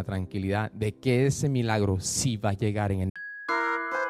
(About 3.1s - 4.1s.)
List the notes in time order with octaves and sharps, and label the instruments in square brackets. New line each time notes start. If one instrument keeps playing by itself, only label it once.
[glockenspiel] G#6
[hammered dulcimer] E4 [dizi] A#4 [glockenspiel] D6 F#6 C7
[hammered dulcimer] B4 G#5 [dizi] C5